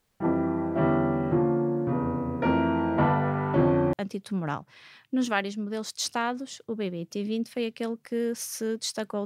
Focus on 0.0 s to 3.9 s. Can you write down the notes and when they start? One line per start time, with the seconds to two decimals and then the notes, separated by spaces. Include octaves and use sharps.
0.20 F2 E3 G3
0.75 E2 D3 G3 C#4 E4
1.31 D3 F3 A#3 C#4 F4
1.87 F1 E2 C#3
2.42 F2 E3 A3 E4 A#4
2.98 G1 G2 D3 G3 D4
3.54 F2 D3 F3 C#4